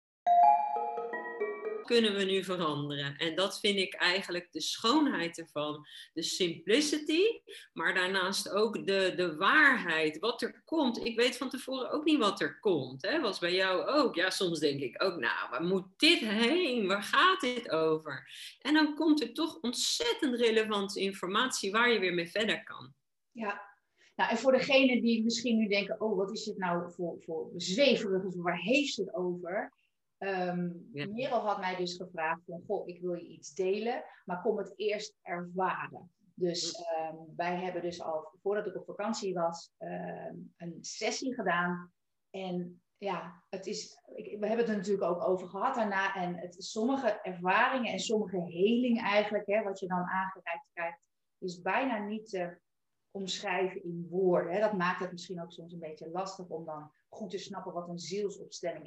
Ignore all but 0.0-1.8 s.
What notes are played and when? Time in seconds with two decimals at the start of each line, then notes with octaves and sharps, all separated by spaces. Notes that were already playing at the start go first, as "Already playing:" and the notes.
0.27 F5
0.43 G#5
0.76 A#4
0.97 A#4
1.13 F4
1.40 G#4
1.65 A4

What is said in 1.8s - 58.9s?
kunnen we nu veranderen? En dat vind ik eigenlijk de schoonheid ervan. De simplicity, maar daarnaast ook de, de waarheid. Wat er komt. Ik weet van tevoren ook niet wat er komt. Hè? Was bij jou ook. Ja, soms denk ik ook, nou, waar moet dit heen? Waar gaat dit over? En dan komt er toch ontzettend relevante informatie waar je weer mee verder kan. Ja, nou, en voor degenen die misschien nu denken, oh, wat is dit nou voor, voor zweverig, waar heeft het over? Um, Merel had mij dus gevraagd van, goh, ik wil je iets delen, maar kom het eerst ervaren. Dus um, wij hebben dus al, voordat ik op vakantie was, um, een sessie gedaan. En ja, het is, ik, we hebben het er natuurlijk ook over gehad daarna. En het, sommige ervaringen en sommige heling eigenlijk, hè, wat je dan aangereikt krijgt, is bijna niet te omschrijven in woorden. Hè. Dat maakt het misschien ook soms een beetje lastig om dan goed te snappen wat een zielsopstelling